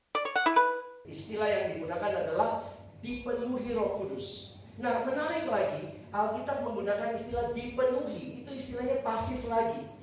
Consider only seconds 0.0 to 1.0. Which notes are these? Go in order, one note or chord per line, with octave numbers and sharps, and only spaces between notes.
D5
C#5
F#5
E4
B4